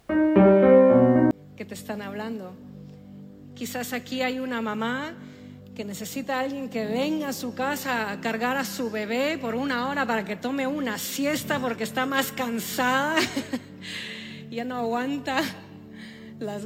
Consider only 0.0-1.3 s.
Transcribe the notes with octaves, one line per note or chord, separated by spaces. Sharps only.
D#4
G3
C4
B2
D#4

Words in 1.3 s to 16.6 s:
que te están hablando. Quizás aquí hay una mamá que necesita alguien que venga a su casa a cargar a su bebé por una hora para que tome una siesta porque está más cansada, ya no aguanta las